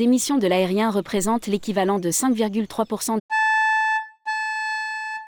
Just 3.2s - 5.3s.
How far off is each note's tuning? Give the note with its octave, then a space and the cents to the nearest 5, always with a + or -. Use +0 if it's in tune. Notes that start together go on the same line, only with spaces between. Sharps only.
A5 -10
A5 -20